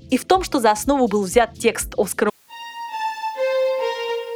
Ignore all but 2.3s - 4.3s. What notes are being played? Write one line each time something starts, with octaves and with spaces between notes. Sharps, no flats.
A#5
A5
C5
A#4